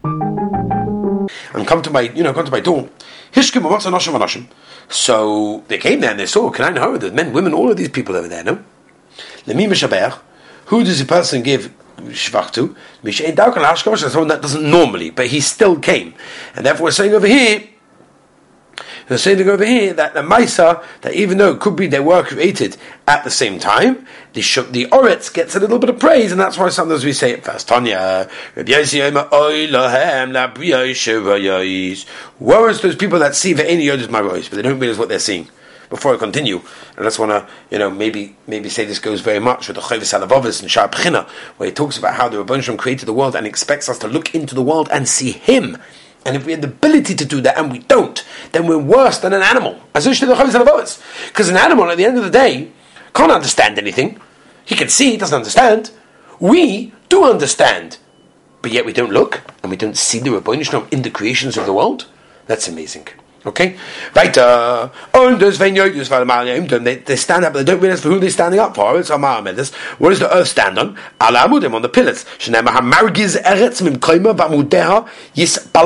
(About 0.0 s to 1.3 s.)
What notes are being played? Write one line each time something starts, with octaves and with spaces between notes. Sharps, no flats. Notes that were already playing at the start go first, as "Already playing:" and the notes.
D#3 D6
G#3 G5
G3 G#5
A#1 G5
G#3 G5
G#3
G3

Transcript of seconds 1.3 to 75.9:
and come to my, you know, come to my door. Hishkim, what's a noshim anoshim? So they came there and they saw Can I know the men, women, all of these people over there. No. Lemi mishaber. Who does the person give shvach to? Mishain daukan hashkosh. Someone that doesn't normally, but he still came, and therefore we're saying over here they're saying over here that the Maisa, that even though it could be they were created at the same time, the the Oretz gets a little bit of praise, and that's why sometimes we say it first. Tanya, Woe is those people that see the any Yodis my voice, but they don't realize what they're seeing. Before I continue, I just want to, you know, maybe maybe say this goes very much with the Chavis Alavovis and Pchina, where he talks about how the Rebbeinu created the world and expects us to look into the world and see Him and if we had the ability to do that and we don't, then we're worse than an animal. Because an animal, at the end of the day, can't understand anything. He can see, he doesn't understand. We do understand. But yet we don't look and we don't see the Rabbanishlam in the creations of the world. That's amazing. Okay? Weiter. Und das, Jödus, weil they, stand up, but they don't realize for who they're standing up for. It's Amar Medes. What does the earth stand on? Ala amudim, on the pillars. Eretz mim ba'mudeha.